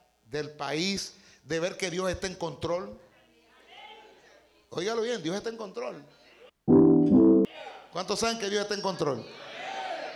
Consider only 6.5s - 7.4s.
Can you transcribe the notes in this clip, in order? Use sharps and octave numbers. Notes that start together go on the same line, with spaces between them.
E3 B3 D4 G4
G3 C4 E4 A4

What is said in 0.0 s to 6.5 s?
del país, de ver que Dios está en control. Óigalo bien, Dios está en control.